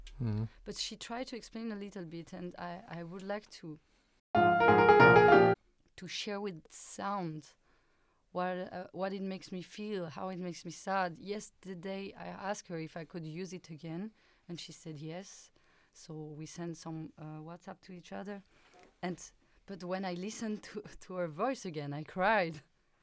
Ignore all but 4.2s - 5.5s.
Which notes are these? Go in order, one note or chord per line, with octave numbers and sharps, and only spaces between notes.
G#2 F3 F4
A#4
G#2 F3 G#4
A#4
G#4
C2 A#2 F3 A#4
G#4
F4
A#2 F3 G4